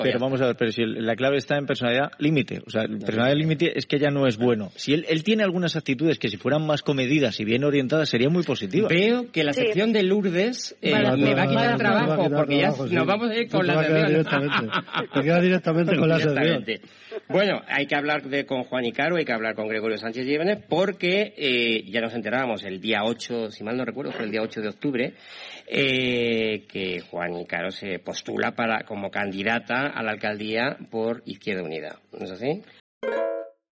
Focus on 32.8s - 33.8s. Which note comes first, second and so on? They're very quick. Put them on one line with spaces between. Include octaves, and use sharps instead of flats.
C5 A#4 C#5 E4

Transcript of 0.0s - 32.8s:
Pero Ya. vamos a ver, pero si el- la clave está en personalidad límite. O sea, el personalidad límite es que ya no es bueno. Si él, él tiene algunas actitudes que si fueran más comedidas y bien orientadas serían muy positivas. Veo que la Sí. sección de Lourdes eh, Vale, me va a quitar a trabajo quitar porque trabajo, ya sí. nos vamos a ir con Te la sección. Te queda directamente con la sección. Bueno, hay que hablar de, con Juan y Caro, hay que hablar con Gregorio Sánchez Llévenes, porque eh, ya nos enterábamos el día 8, si mal no recuerdo, fue el día 8 de octubre, eh, que Juan y Caro se postula para como candidata a la alcaldía por Izquierda Unida. ¿No es así?